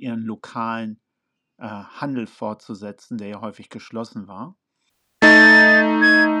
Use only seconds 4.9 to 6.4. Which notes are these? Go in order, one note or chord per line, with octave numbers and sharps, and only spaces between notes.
A3 D#4 A6
G#6